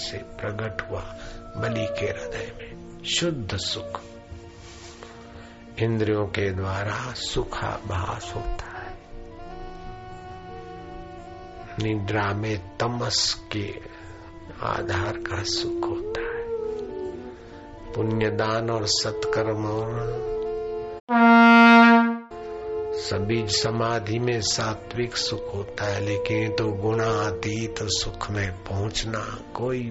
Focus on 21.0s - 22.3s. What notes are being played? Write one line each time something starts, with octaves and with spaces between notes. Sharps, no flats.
A#3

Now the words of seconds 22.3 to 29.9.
सभी समाधि में सात्विक सुख होता है, लेकिन तो गुणातीत तो सुख में पहुँचना कोई